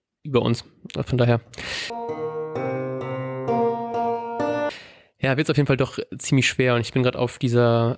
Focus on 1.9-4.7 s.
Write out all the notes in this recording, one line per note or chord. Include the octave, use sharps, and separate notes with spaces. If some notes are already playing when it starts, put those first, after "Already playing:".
Already playing: A#3
D#3
C3
C3
A#3
A#3
D4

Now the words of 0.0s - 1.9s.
über uns. Von daher,